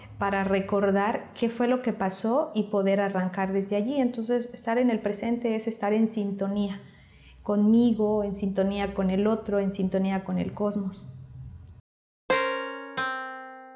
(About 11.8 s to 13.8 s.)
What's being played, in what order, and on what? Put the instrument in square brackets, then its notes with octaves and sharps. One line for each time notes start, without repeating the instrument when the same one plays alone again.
[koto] C#4 A#4 [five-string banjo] C5
[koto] C4